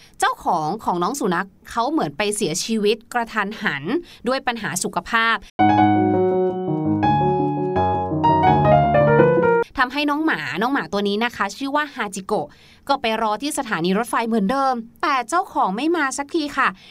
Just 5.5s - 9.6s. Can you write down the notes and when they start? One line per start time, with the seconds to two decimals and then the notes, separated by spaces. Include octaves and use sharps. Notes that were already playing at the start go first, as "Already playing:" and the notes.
5.59 G#2 F#5
5.69 G#5
5.77 G#2 F#5
5.96 F#3
6.14 F#3
6.31 F#3
6.50 F#3
6.67 D#3
6.85 G#2
7.03 D2 G#5
7.21 F#3
7.39 D3
7.57 F#3
7.76 F#2 G#5
7.94 F#2
8.11 D#3
8.24 A#5
8.29 F#2
8.43 F#5
8.46 D2 G#5
8.64 D2 D#5
8.72 F5
8.83 D2
8.94 D5
9.00 D2
9.07 A#4
9.19 F3 B4
9.37 F3
9.43 A#4